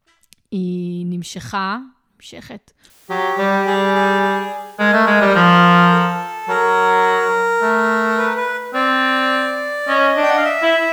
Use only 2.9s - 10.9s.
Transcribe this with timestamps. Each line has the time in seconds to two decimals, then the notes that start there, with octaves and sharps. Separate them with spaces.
3.10 F#3 G4
3.38 G3
3.66 G3 G#4
3.94 G#4
4.22 G#4
4.79 G#3 A#4
4.93 A3
5.07 G#3
5.21 G3
5.36 F3
5.92 A4
6.49 F#3 A#4
7.62 A3
8.18 B4
8.37 B4
8.74 C4 D5
9.87 C#4 D#5
10.17 D4
10.23 G5
10.30 F#5
10.37 F5
10.45 E5
10.62 E4